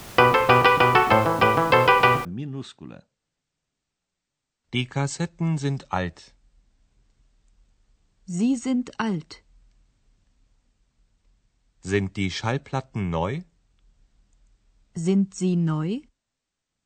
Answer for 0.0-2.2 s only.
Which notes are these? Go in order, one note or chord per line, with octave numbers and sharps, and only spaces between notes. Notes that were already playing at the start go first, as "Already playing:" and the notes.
B2 G4 B4
A4 C5
B2 G4 B4
G4 B4
B2 G4 B4
F#4 A4
A2 A4 C5
E3
A2 G4 B4
E3
B2 A4 C5
G4 B4
B2 G4 B4